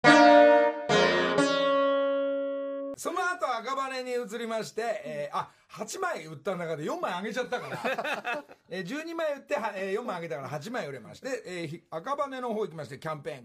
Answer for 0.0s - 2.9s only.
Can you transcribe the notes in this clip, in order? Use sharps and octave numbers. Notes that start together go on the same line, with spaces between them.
A#3 D4 D#4
F2 G#3 A#3
C#4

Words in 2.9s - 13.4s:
その後赤羽に移りまして、えーあ8枚売った中で4枚あげちゃったから、 えー12枚売って、はえー4枚あげたから8枚売れまして、えーひ赤羽の方行きましてキャンペーン。